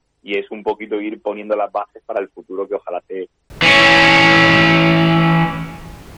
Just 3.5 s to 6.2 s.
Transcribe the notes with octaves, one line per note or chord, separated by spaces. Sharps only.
E3 C#4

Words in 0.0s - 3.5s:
y es un poquito ir poniendo las bases para el futuro que ojalá se,